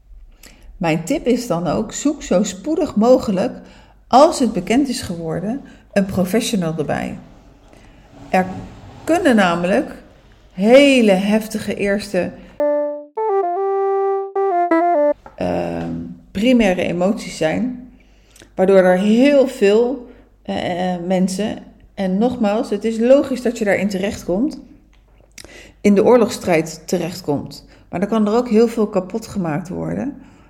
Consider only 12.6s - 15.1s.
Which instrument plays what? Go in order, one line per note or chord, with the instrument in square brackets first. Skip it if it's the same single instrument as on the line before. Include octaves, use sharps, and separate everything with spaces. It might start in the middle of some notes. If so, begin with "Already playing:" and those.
Already playing: [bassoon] D4
A4
G4
F4
G4
G4
F4
E4
F4
D4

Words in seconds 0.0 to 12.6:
Mijn tip is dan ook: zoek zo spoedig mogelijk, als het bekend is geworden, een professional erbij. Er kunnen namelijk hele heftige eerste